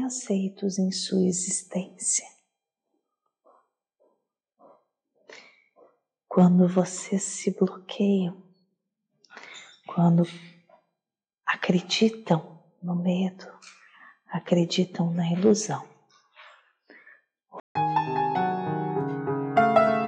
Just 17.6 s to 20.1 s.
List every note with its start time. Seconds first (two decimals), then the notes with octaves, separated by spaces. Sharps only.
17.75 D#3 G#5
17.96 A5
18.06 C3
18.16 G#5
18.35 F#3 F#5
18.66 D#3
18.96 C#3
19.27 C#3
19.56 A3 F5
19.76 E5
19.87 A3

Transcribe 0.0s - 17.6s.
aceitos em sua existência. Quando vocês se bloqueiam, quando acreditam no medo, acreditam na ilusão. O